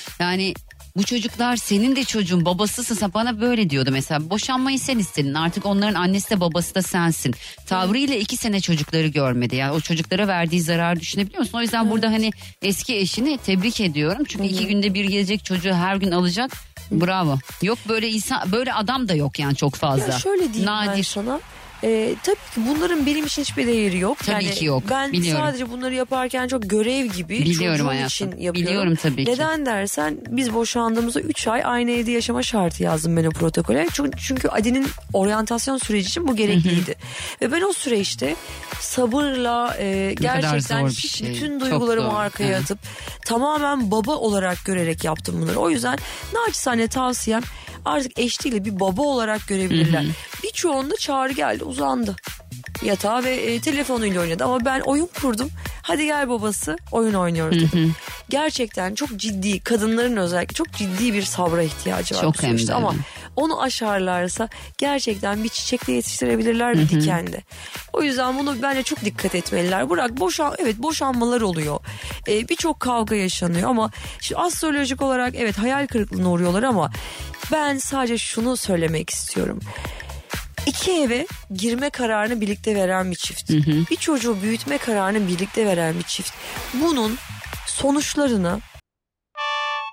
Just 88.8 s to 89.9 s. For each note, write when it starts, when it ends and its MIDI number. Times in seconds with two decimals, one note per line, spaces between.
89.37 89.80 74
89.37 89.88 81
89.37 89.88 85